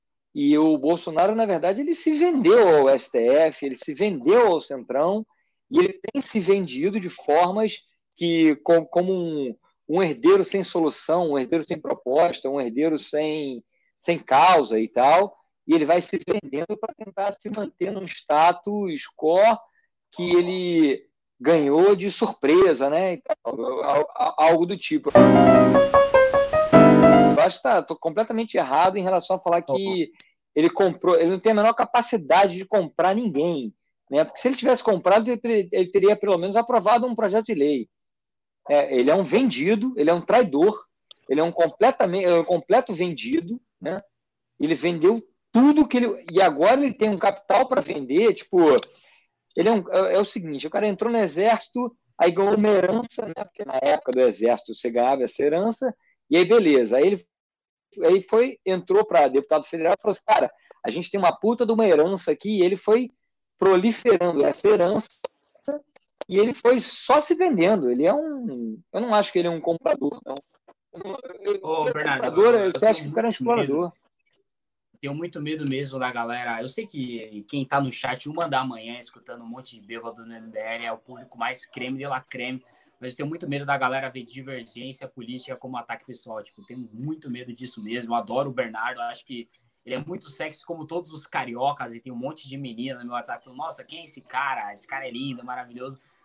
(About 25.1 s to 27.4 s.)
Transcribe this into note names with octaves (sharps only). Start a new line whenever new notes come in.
B2 G3 C4 D#4 D5
F5
E5
D#5
C#5
C#5
C5
C#5
D#5
D3 G3 B3 D#4 E5
E5
F5